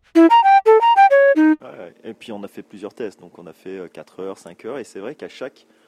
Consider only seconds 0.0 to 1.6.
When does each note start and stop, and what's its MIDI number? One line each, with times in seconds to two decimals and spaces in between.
0.15 0.26 64
0.30 0.43 82
0.44 0.58 79
0.66 0.80 69
0.81 0.93 82
0.96 1.06 79
1.10 1.32 73
1.36 1.52 63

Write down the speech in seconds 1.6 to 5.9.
ouais. Et puis on a fait plusieurs tests. Donc on a fait 4 heures, 5 heures. Et c'est vrai qu'à chaque